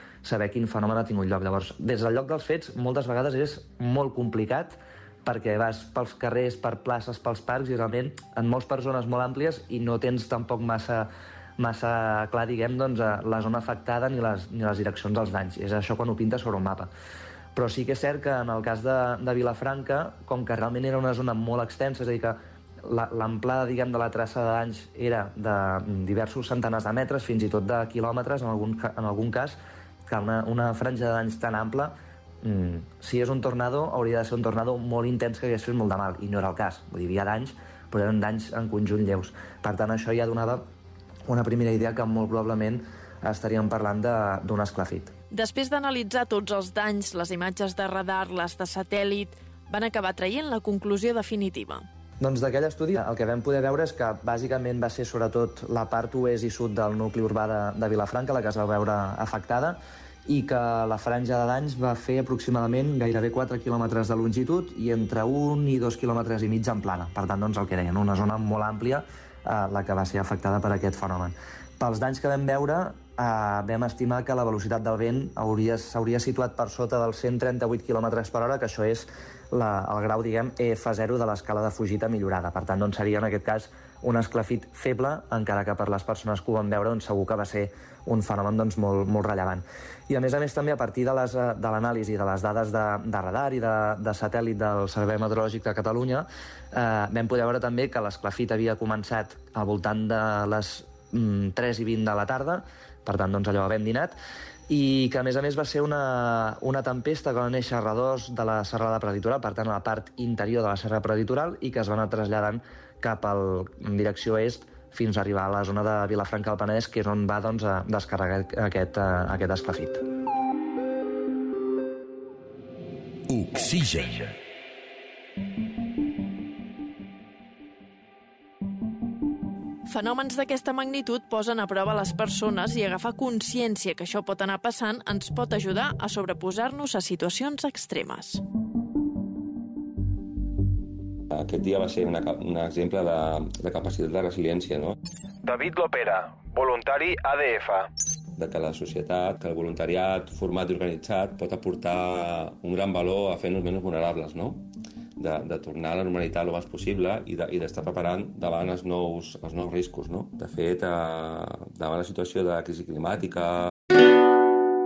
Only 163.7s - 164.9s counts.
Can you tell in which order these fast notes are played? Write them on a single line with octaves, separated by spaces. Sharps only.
F#4 D4 B3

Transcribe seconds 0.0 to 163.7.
saber quin fenomen ha tingut lloc. Llavors, des del lloc dels fets, moltes vegades és molt complicat perquè vas pels carrers, per places, pels parcs i realment en moltes persones molt àmplies i no tens tampoc massa massa clar, diguem, doncs, la zona afectada ni les, ni les direccions dels danys. És això quan ho pinta sobre un mapa. Però sí que és cert que en el cas de, de Vilafranca, com que realment era una zona molt extensa, és a dir, que l'amplada diguem de la traça de danys era de diversos centenars de metres, fins i tot de quilòmetres en algun, en algun cas, que una, una franja de danys tan ampla mm, si és un tornado hauria de ser un tornado molt intens que hagués fet molt de mal i no era el cas, vull dir, hi havia danys però eren danys en conjunt lleus per tant això ja donava una primera idea que molt probablement estaríem parlant d'un esclafit. Després d'analitzar tots els danys, les imatges de radar, les de satèl·lit, van acabar traient la conclusió definitiva. Doncs d'aquell estudi el que vam poder veure és que bàsicament va ser sobretot la part oest i sud del nucli urbà de, de Vilafranca la que es va veure afectada i que la franja de danys va fer aproximadament gairebé 4 quilòmetres de longitud i entre 1 i 2 quilòmetres i mig en plana. Per tant, doncs, el que deien, una zona molt àmplia eh, la que va ser afectada per aquest fenomen. Pels danys que vam veure, eh, vam estimar que la velocitat del vent s'hauria situat per sota dels 138 km per hora, que això és la, el grau, diguem, EF0 de l'escala de fugida millorada. Per tant, doncs, seria en aquest cas un esclafit feble, encara que per les persones que ho van veure doncs, segur que va ser un fenomen doncs, molt, molt rellevant. I a més a més també a partir de l'anàlisi de, de les dades de, de radar i de, de satèl·lit del Servei Meteorològic de Catalunya eh, vam poder veure també que l'esclafit havia començat al voltant de les mm, 3 i 20 de la tarda, per tant doncs allò ben dinat, i que a més a més va ser una, una tempesta que va néixer a redors de la serrada preditoral, per tant a la part interior de la serra preditoral i que es va anar traslladant cap al, en direcció est fins a arribar a la zona de Vilafranca del Penedès, que és on va doncs, a descarregar aquest, aquest esclafit. Oxigen. Fenòmens d'aquesta magnitud posen a prova les persones i agafar consciència que això pot anar passant ens pot ajudar a sobreposar-nos a situacions extremes. Aquest dia va ser una, un exemple de, de capacitat de resiliència, no? David Lopera, voluntari ADF. De que la societat, que el voluntariat format i organitzat pot aportar un gran valor a fer-nos menys vulnerables, no? De, de tornar a la normalitat el més possible i d'estar de, preparant davant els nous, els nous riscos. No? De fet, eh, davant la situació de crisi climàtica,